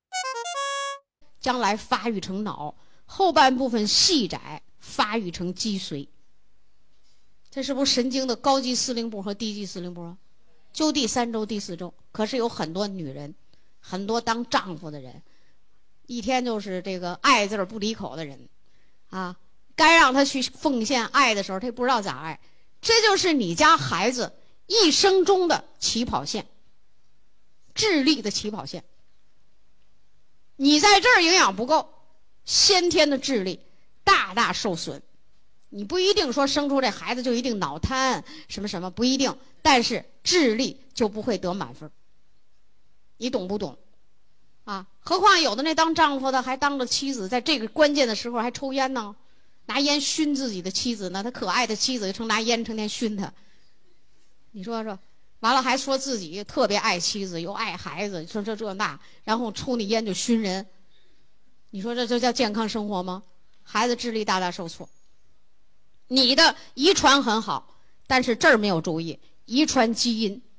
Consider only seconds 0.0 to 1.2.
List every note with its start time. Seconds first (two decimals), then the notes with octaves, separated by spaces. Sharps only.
0.14 F#5
0.24 C5
0.34 A#4
0.44 F5
0.54 C#5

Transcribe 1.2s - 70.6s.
将来发育成脑；后半部分细窄，发育成脊髓。这是不是神经的高级司令部和低级司令部啊？就第三周、第四周。可是有很多女人，很多当丈夫的人，一天就是这个爱字不离口的人，啊，该让他去奉献爱的时候，他也不知道咋爱。这就是你家孩子一生中的起跑线，智力的起跑线。你在这儿营养不够，先天的智力大大受损。你不一定说生出这孩子就一定脑瘫什么什么不一定，但是智力就不会得满分。你懂不懂？啊，何况有的那当丈夫的还当着妻子，在这个关键的时候还抽烟呢，拿烟熏自己的妻子呢。他可爱的妻子就成拿烟成天熏他。你说说。完了还说自己特别爱妻子又爱孩子，说这这那，然后抽那烟就熏人。你说这这叫健康生活吗？孩子智力大大受挫。你的遗传很好，但是这儿没有注意，遗传基因